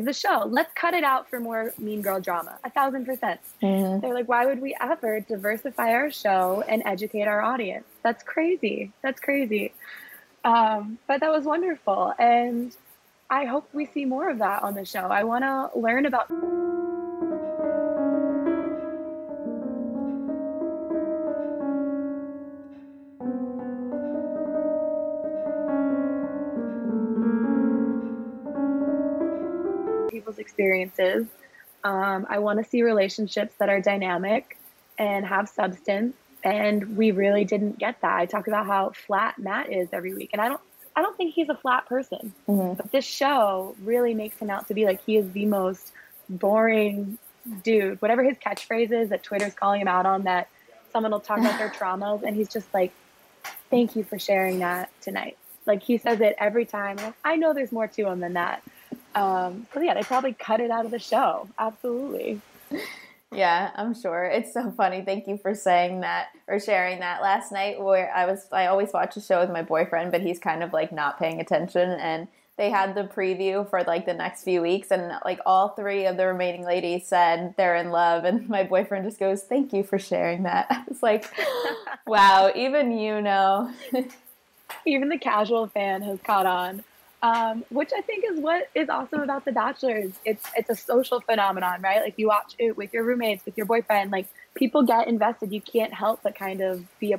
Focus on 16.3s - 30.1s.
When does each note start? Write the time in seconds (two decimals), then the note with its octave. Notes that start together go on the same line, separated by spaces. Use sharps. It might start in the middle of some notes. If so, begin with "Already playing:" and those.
Already playing: E4 F4
16.43 F4
17.21 E4
17.31 D#4
17.59 D#4
17.63 D4
17.97 C#4
18.13 D#4
18.30 D#4
18.46 E4
18.63 D#4
19.29 D4
19.45 A#3
19.62 C4
19.79 C4
19.95 C#4
20.28 D#4
20.61 E4
20.90 E4
20.94 D#4
21.27 D4
21.60 C#4
23.20 B3
23.25 C4
23.59 B3
23.92 D4
24.14 D#4
24.36 D#4
24.45 D4
24.54 D#4
25.24 D#4
25.46 D4
25.68 C#4
25.90 C4
26.23 D4
26.56 A#3
26.85 A#3
26.89 A3
27.16 A3
27.22 A#3
27.43 C#4
27.55 C4
28.46 D4
28.55 C#4
28.81 D4
28.87 D#4
29.20 E4
29.42 F4
29.65 G4
29.87 A4